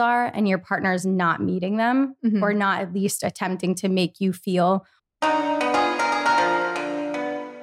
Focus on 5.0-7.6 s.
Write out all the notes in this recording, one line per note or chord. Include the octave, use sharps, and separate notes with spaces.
D3 D#4 F#4
B3
F4 G#4
D3 A#4
G#4
F#4 A#4
F3
D3
B3